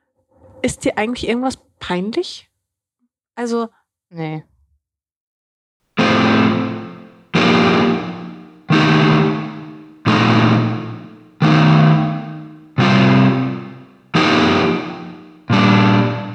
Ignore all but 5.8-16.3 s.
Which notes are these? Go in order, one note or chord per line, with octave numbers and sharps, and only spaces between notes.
A2 F3 A3 C4
F3 A#3 D#4 G4
D#3 A3 D#4 G4
A#2 F3 A3 D#4
D#3 A3 D#4
C3 G3 C4 F4
F3 A#3 D#4 G4
A#2 G3 D4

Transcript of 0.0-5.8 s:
Ist dir eigentlich irgendwas peinlich? Also. Nee.